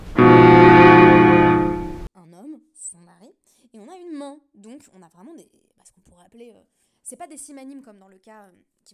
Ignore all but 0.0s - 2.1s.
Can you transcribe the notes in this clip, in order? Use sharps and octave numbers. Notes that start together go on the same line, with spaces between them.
G#2 B2 F3 F#4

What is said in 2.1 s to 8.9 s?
un homme, son mari, et on a une main. Donc on a vraiment des, bah, ce qu'on pourrait appeler, euh, c'est pas des simanimes comme dans le cas euh, qui